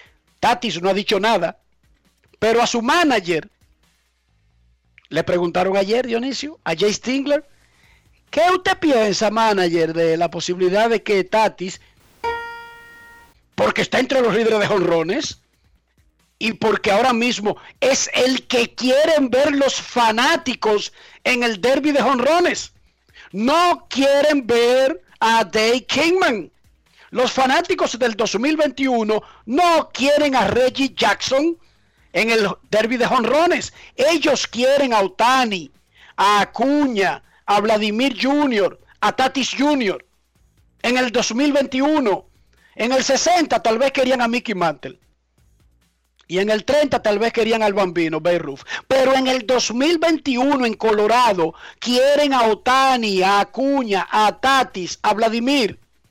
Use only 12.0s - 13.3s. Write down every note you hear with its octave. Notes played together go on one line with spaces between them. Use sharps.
A#4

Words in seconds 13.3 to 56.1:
porque está entre los líderes de jonrones, y porque ahora mismo es el que quieren ver los fanáticos en el derby de jonrones, no quieren ver a Dave Kingman. Los fanáticos del 2021 no quieren a Reggie Jackson en el derby de jonrones. Ellos quieren a Otani, a Acuña, a Vladimir Jr., a Tatis Jr. En el 2021, en el 60 tal vez querían a Mickey Mantle. Y en el 30 tal vez querían al bambino, Bay Roof. Pero en el 2021 en Colorado quieren a Otani, a Acuña, a Tatis, a Vladimir.